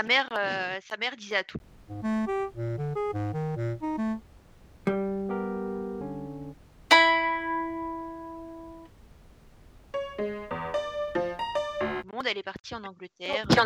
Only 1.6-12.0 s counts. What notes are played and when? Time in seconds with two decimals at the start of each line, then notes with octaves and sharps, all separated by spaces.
1.89 G#2
2.03 A3
2.27 G4
2.55 A#2
2.78 D3
2.96 G#4
3.13 G#2
3.33 D#3
3.57 A#2
3.82 D#4
3.98 A3
4.87 G3
5.29 B3 G4 A#4
6.00 D3 C#4
6.91 E4 B5
9.94 C#5
10.18 G#3
10.51 E2
10.74 D5
11.15 F3
11.39 A#5
11.55 D5
11.81 D2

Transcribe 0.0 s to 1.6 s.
mère, euh, sa mère disait à tout